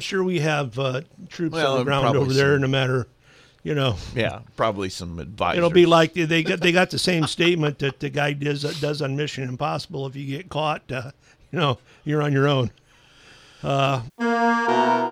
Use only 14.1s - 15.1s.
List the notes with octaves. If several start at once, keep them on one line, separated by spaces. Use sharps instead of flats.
A#3
B2 E4 F#4 A#4 A#5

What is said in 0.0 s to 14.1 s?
sure we have uh, troops Well, on the ground over there. some- No matter, you know, yeah, probably some advice. it'll be like they- got they got the same statement that the guy does does on Mission Impossible. If you get caught, uh, you know, you're on your own. Uh,